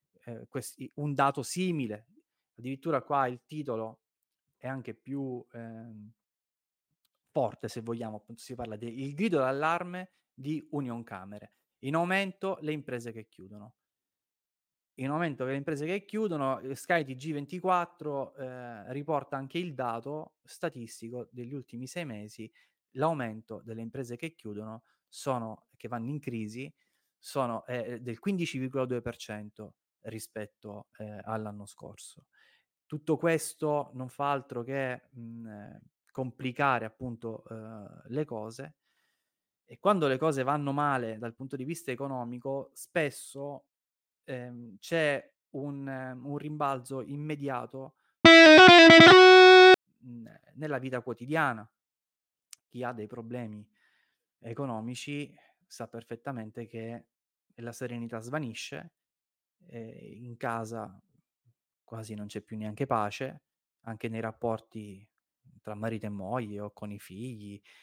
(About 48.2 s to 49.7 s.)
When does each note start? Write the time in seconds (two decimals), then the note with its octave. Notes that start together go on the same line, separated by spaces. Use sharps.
48.25 E4
48.46 D#4
48.58 F#4
48.68 F4
48.78 E4
48.90 E4
49.00 E4
49.06 F4
49.10 F#4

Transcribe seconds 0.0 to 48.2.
eh, questi, un dato simile. Addirittura qua il titolo è anche più eh, forte, se vogliamo, appunto si parla del grido d'allarme di Union Camere. In aumento le imprese che chiudono. In aumento le imprese che chiudono, eh, Sky TG24 eh, riporta anche il dato statistico degli ultimi sei mesi, l'aumento delle imprese che chiudono sono, che vanno in crisi sono eh, del 15,2% rispetto eh, all'anno scorso. Tutto questo non fa altro che mh, eh, complicare appunto eh, le cose e quando le cose vanno male dal punto di vista economico, spesso ehm, c'è un, un, rimbalzo immediato